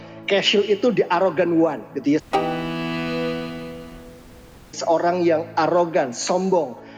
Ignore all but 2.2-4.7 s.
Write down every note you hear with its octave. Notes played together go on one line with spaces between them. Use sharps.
E3 B3 D#4 G4 G5